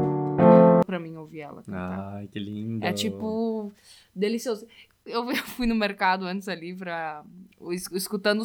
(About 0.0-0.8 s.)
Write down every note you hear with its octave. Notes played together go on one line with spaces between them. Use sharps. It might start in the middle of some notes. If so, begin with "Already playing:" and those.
Already playing: D3 F#3 A#3 D4
F3 A3 C4